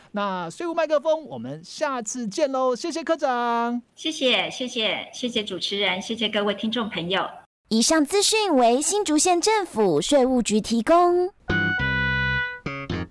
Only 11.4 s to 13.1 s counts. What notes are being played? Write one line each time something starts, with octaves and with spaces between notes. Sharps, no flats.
G2 E3 F3 F#5
C2 B4
C#3
F2 G#2 D#3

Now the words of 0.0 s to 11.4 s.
那税务麦克风，我们下次见喽，谢谢科长，谢谢谢谢谢谢主持人，谢谢各位听众朋友。以上资讯为新竹县政府税务局提供。